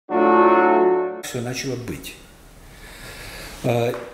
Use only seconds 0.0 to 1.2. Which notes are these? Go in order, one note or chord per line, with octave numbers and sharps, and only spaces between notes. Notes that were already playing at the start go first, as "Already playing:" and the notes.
A2 F#3 A3 D4 F4 F#4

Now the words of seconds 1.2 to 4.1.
все начало быть. А,